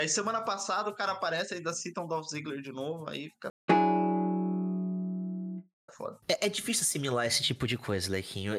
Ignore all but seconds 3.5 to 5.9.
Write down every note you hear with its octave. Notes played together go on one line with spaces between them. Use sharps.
F#3 D4 E4 G#4